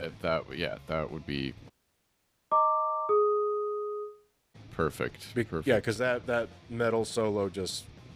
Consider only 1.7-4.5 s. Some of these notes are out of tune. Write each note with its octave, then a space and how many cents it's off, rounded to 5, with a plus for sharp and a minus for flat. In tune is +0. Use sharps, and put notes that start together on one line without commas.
D#5 +0 A#5 -30 D6 +0
G#4 +10 D#6 +0